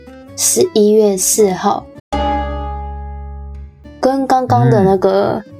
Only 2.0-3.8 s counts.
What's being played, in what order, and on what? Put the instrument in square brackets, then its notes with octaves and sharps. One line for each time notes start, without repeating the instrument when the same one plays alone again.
[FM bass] C#2 [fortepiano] D4 [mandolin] G#4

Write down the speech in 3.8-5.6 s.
跟刚刚的那个